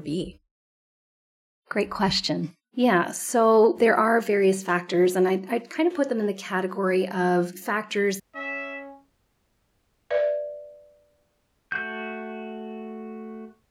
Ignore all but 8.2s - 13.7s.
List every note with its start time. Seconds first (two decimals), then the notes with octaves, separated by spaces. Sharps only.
8.35 C#4 E5
10.11 B4 D5 E5
11.72 A3 F#4 G6